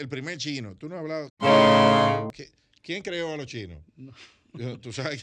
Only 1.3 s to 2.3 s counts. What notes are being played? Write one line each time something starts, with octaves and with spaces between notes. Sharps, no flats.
A2 C#3 D#4 C6